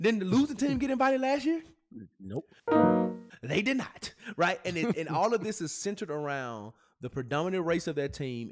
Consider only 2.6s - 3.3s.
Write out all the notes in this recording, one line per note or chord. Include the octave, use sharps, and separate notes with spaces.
F#3 A#3 D#4 A#4 B4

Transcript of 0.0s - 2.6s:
Didn't the losing team get invited last year? Nope.